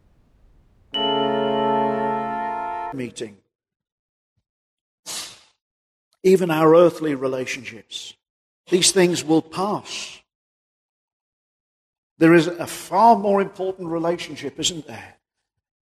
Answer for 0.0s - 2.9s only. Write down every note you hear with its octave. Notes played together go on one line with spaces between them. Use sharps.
C#3 A3 F4 A4 A#4 F#7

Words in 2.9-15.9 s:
meeting, even our earthly relationships. These things will pass. There is a far more important relationship, isn't there?